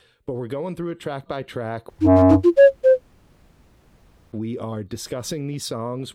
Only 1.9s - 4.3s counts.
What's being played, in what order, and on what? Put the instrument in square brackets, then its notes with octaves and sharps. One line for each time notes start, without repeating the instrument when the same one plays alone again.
[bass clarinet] F#2 [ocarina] D#4
[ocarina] C#4
D#4
F4
C#5
C5